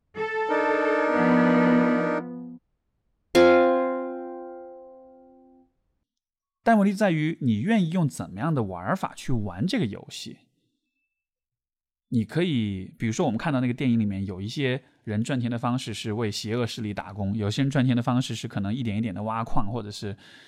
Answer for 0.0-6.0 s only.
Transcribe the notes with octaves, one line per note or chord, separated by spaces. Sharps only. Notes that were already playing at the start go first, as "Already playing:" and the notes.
A4
D4 D#4 A#4
F3 B3
C4 F4 F5 G#5